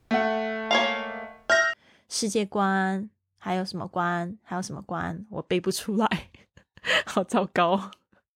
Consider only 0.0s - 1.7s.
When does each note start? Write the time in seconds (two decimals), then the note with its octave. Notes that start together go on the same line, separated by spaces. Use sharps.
0.11 A3 F#5
0.71 G#3 A#3 C#5 F5
1.50 E5 F6 G6 A#6